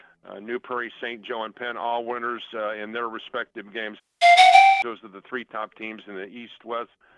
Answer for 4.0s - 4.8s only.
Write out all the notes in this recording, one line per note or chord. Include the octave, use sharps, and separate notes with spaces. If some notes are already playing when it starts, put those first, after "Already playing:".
F5
F#5
G5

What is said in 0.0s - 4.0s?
uh, New Prairie, St. Joe, and Penn, all winners uh, in their respective games.